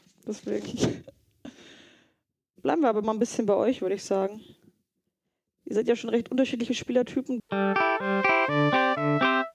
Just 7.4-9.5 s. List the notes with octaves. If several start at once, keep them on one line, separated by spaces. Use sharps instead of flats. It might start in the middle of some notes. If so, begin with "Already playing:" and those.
G3 A4
E4 G4
G3 C5
E4 G4
D3 D5
C4 G4 C5
D3 E5
C4 G4 C5